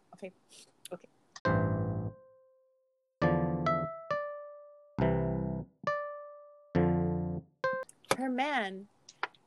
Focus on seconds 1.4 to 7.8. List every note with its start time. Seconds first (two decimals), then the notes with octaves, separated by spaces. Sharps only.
1.45 A1 G2 E3 C5
3.22 E2 D3 F3 D5
3.66 E5
4.11 D5
4.99 C2 C3 E3
5.87 D5
6.75 F2 D3 F3
7.64 C5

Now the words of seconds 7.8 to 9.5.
Her man